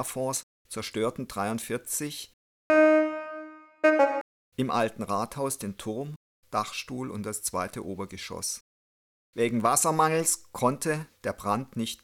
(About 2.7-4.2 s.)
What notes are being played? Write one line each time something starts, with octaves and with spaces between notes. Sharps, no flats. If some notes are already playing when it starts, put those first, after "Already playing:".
Already playing: D#4
D#4
C#4